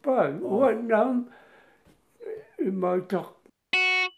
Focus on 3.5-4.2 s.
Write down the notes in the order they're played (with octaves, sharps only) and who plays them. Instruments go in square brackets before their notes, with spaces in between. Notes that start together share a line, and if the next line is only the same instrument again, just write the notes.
[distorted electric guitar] F#4